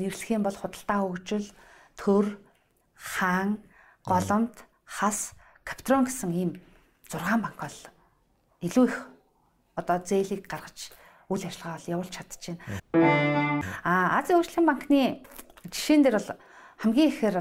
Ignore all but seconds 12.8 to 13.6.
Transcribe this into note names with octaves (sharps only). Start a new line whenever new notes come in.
E3
D3 D4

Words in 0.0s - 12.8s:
нэрлэх юм бол худалдаа хөгжил, төр, хаан, голомт, хас, капитрон гэсэн ийм 6 банк бол илүү их одоо зээлийг гаргаж үйл ажиллагаа бол явуулж чадчихэв.